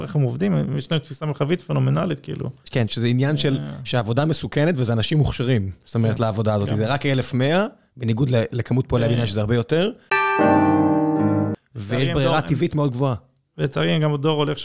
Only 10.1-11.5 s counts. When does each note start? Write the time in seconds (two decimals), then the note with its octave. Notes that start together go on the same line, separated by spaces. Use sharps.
10.11 G4 G5 A5
10.39 D2 G2 C3 D#3 D4
11.16 G#2 G3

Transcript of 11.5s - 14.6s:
ויש ברירה טבעית מאוד גבוהה. לצערי גם